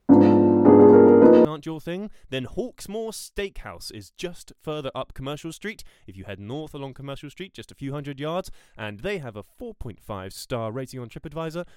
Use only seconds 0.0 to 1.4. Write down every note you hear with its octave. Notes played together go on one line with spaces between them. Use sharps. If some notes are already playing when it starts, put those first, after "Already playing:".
G#2 F3 B3 D4
G#2 F3 B3 D4 G#4
G#4
A#4
A#4
F3 A#3 D#4 B4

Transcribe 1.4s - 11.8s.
aren't your thing, then Hawksmoor Steakhouse is just further up Commercial Street. If you head north along Commercial Street, just a few hundred yards, and they have a 4.5 star rating on TripAdvisor